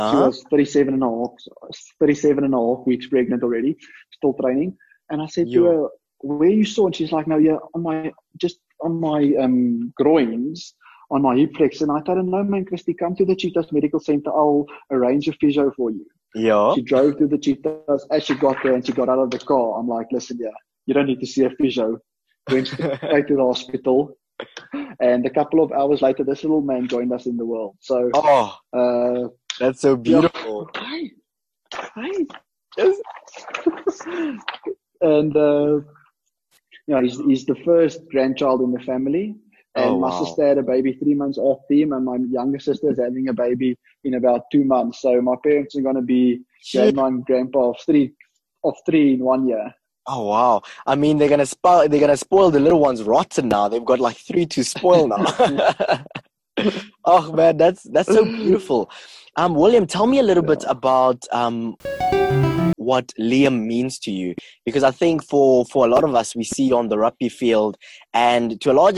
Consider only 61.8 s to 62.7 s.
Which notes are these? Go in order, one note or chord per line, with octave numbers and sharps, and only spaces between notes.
C#5
F#5
G4
C#3
E4
F3